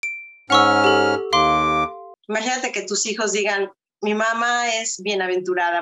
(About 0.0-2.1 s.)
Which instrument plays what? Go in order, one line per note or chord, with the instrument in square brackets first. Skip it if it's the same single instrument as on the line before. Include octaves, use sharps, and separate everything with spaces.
[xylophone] D7
[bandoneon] G#2 C#4 F6 [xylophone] F#5 C#6 E6
[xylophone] G4 A4
[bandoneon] D#2 D6 [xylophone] F5 C6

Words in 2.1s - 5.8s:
Imagínate que tus hijos digan, mi mamá es bienaventurada.